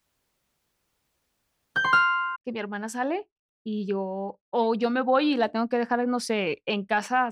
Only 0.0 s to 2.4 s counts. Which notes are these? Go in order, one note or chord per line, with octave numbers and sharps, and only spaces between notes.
G6
C6
F6